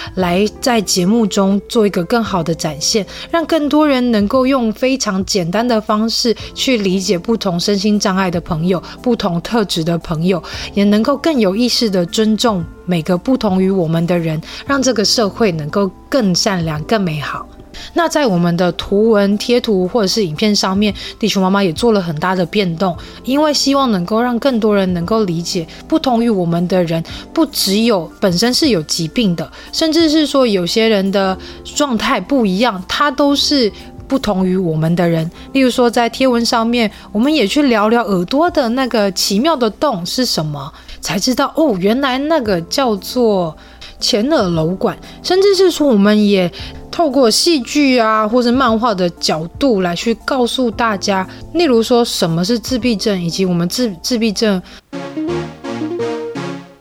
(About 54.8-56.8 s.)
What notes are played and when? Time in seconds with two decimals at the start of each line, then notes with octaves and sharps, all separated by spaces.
54.93 C#3 F3 C#4
55.17 D#4
55.28 D#2 D#3 A#3 C#4 F4
55.64 A#2 A#3 C#4 F4
55.81 D#4
55.90 F4
55.99 A#2 A#3 D#4 A#4
56.35 C#3 F3 C#4